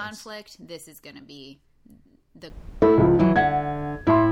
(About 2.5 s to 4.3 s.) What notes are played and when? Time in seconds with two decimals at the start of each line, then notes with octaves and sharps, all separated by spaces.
2.82 A3 E4
2.98 C#2 F3
3.19 D#3 E3 F#3 E4
3.36 D3 E5 F#5 G#6
4.07 A2 E4 E5 C6